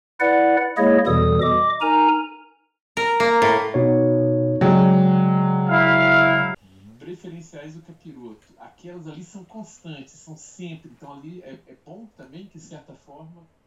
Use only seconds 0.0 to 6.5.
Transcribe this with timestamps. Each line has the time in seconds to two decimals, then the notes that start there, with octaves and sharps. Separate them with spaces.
0.20 E4 B4 D5 F#5
0.77 G#3 A#3 E4 G#4 C#5 D#5
1.06 E2 B2 E3 G3 A4 D#6
1.42 D#5 D6
1.81 D#4 A#4 G#5 A#5
2.97 A#4
3.20 A#3
3.42 A2
3.74 B2 D#4 C#5
4.61 C#3 F#3 G#3 D5 G5
5.70 E4 F5